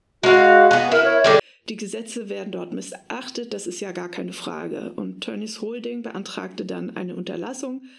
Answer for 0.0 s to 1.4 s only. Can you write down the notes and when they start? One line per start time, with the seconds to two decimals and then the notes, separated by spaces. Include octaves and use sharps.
0.23 G#3 F#4 F5
0.71 B3 G#4
0.92 E4 A#4
1.04 C#5
1.24 D3 G3 G#3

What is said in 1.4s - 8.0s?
die Gesetze werden dort missachtet, das ist ja gar keine Frage. Und Tönnies Holding beantragte dann eine Unterlassung,